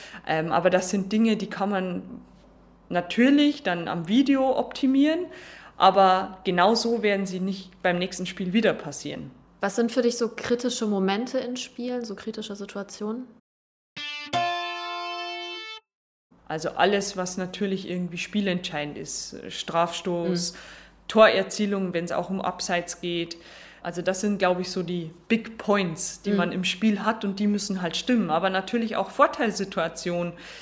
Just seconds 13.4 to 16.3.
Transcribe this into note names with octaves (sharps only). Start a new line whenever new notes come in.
D4
F4 A4